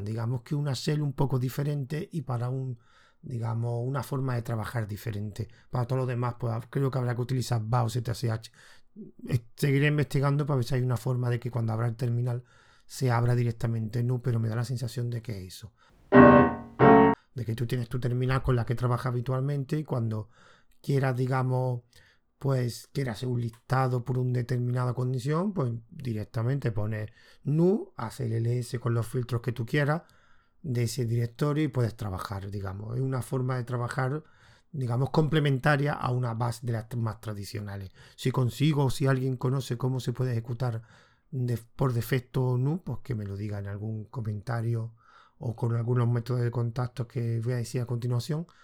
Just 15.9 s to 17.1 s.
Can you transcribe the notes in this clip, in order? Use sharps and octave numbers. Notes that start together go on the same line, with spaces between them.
F#1 E2 B2 G3
C#2 C#3 F#3 A3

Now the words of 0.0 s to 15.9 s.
Digamos que una shell un poco diferente y para un, digamos, una forma de trabajar diferente. Para todo lo demás, pues creo que habrá que utilizar BAO ZSH. Seguiré investigando para ver si hay una forma de que cuando abra el terminal se abra directamente no, pero me da la sensación de que es eso.